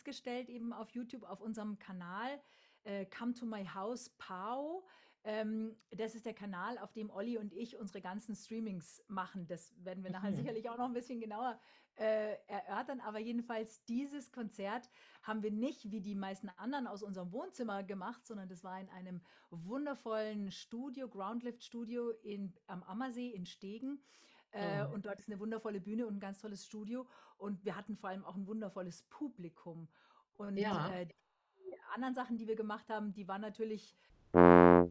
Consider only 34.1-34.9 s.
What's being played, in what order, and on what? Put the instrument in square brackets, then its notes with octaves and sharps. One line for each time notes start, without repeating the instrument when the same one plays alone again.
[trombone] F2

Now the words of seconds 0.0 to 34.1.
gestellt, eben auf YouTube, auf unserem Kanal äh, Come to My House Pau. Ähm, das ist der Kanal, auf dem Olli und ich unsere ganzen Streamings machen. Das werden wir nachher Mhm. sicherlich auch noch ein bisschen genauer äh, erörtern. Aber jedenfalls dieses Konzert haben wir nicht wie die meisten anderen aus unserem Wohnzimmer gemacht, sondern das war in einem wundervollen Studio, Groundlift Studio in, am Ammersee in Stegen. Äh, Oh. und dort ist eine wundervolle Bühne und ein ganz tolles Studio. Und wir hatten vor allem auch ein wundervolles Publikum. Und Ja. äh, die anderen Sachen, die wir gemacht haben, die waren natürlich